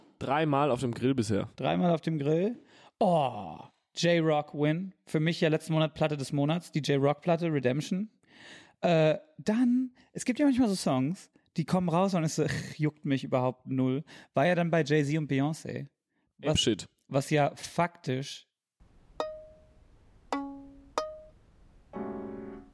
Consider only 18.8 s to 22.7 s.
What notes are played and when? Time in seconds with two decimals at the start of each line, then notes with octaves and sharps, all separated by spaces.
19.20 D#5
20.32 C#4
20.98 D#5
21.93 G#2 B2 G3 A3 C#4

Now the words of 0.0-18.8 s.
Dreimal auf dem Grill bisher. Dreimal auf dem Grill. Oh, J-Rock Win. Für mich ja letzten Monat Platte des Monats. Die J-Rock Platte, Redemption. Äh, dann, es gibt ja manchmal so Songs, die kommen raus und es so, juckt mich überhaupt null. War ja dann bei Jay-Z und Beyoncé. Was- Shit. was ja faktisch